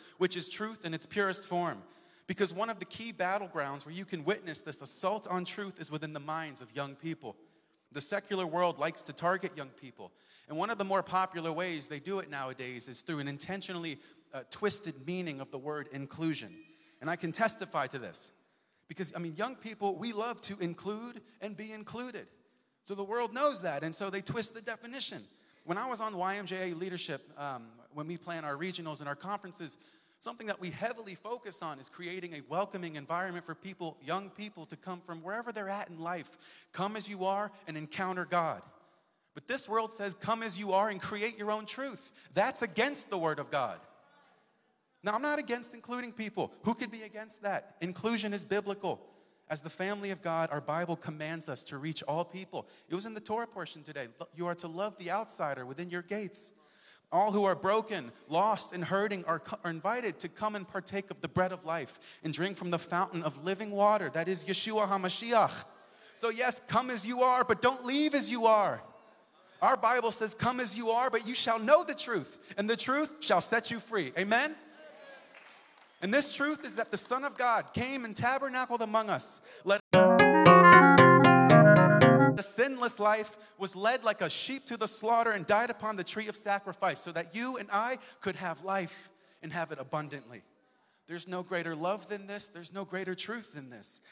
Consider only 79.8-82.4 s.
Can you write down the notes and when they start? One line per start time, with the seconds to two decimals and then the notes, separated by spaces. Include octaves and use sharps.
79.93 F#3 G#3
80.07 A#3
80.19 C4 G#4
80.32 D#4
80.46 F3 F#4
80.63 F4
80.72 F#4
80.81 C#4
80.98 C3 F4
81.18 C#4
81.24 C4 F4
81.50 D#3 A#3
81.63 G#3
81.76 F#3 F4
81.88 G#3
82.01 C3 A#3
82.18 C#4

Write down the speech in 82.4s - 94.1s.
a sinless life, was led like a sheep to the slaughter, and died upon the tree of sacrifice so that you and I could have life and have it abundantly. There's no greater love than this. There's no greater truth than this.